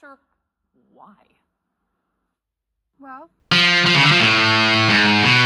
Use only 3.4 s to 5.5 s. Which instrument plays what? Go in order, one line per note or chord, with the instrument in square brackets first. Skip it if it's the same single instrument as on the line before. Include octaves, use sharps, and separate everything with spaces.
[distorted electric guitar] F3
F3
C#3
D3
F3
A2
G#2
B2